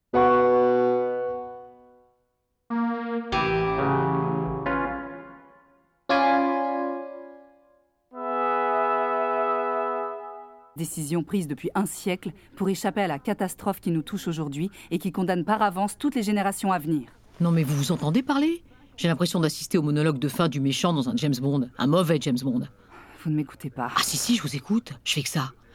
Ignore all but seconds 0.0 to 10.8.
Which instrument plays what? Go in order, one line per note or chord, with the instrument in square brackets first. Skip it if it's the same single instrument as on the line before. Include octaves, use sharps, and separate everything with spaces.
[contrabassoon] B2 [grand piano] B4 F#5 C#6
[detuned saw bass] A#3
[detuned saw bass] A1 [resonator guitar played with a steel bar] E3 G4
[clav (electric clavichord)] C#3 F#3
C#4 F4 B4
[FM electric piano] C#4 F4 D5 G#5 B5 C6
[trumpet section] B3 G#4 E5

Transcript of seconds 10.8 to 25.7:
décisions prises depuis un siècle pour échapper à la catastrophe qui nous touche aujourd'hui et qui condamne par avance toutes les générations à venir. Non mais vous vous entendez parler? J'ai l'impression d'assister au monologue de fin du méchant dans un James Bond, un mauvais James Bond. Vous ne m'écoutez pas. Ah si si, je vous écoute, je fais que ça.